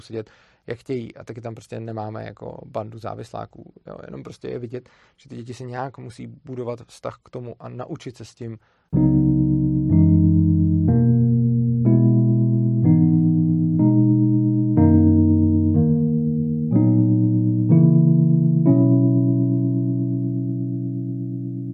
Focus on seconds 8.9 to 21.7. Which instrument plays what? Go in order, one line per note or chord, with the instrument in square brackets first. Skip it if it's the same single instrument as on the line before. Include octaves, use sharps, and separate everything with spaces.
[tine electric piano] C#2 C#3 F#3 B3 D#4
F#2 E3 G#3 D#4
E2 B2 A#3
B2 G#3 B3 E4
G#2 E3 B3 D#4
B2 G#3 D#4
F#2 D#3 A#3 D#4
E2 D#3 A#3
A#2 F#3 B3 D#4
C#3 E3 A#3 E4
B2 F#3 C#4 E4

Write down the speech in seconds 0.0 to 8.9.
sedět, jak chtějí a taky tam prostě nemáme jako bandu závisláků. Jo. Jenom prostě je vidět, že ty děti se nějak musí budovat vztah k tomu a naučit se s tím